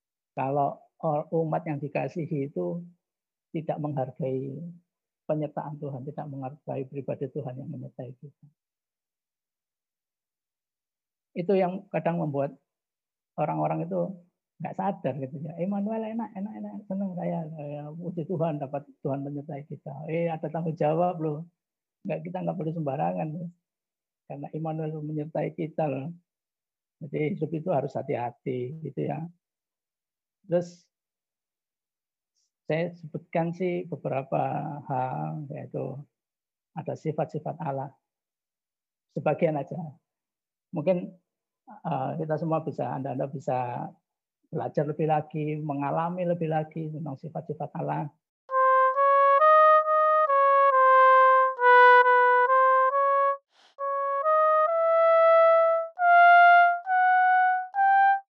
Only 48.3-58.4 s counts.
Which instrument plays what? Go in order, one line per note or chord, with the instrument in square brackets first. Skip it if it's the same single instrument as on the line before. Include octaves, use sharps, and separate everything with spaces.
[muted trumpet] C5
C#5
D#5
D#5
C#5
C5
B4
B4
C5
C#5
C#5
D#5
E5
F5
F#5
G5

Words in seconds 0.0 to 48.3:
kalau umat yang dikasihi itu tidak menghargai penyertaan Tuhan, tidak menghargai pribadi Tuhan yang menyertai kita. Itu yang kadang membuat orang-orang itu nggak sadar gitu ya. Emmanuel enak, enak, enak, senang saya, saya puji Tuhan dapat Tuhan menyertai kita. Eh ada tanggung jawab loh. Nggak kita nggak boleh sembarangan. Loh karena Immanuel menyertai kita loh. Jadi hidup itu harus hati-hati gitu ya. Terus saya sebutkan sih beberapa hal yaitu ada sifat-sifat Allah. Sebagian aja. Mungkin uh, kita semua bisa Anda Anda bisa belajar lebih lagi, mengalami lebih lagi tentang sifat-sifat Allah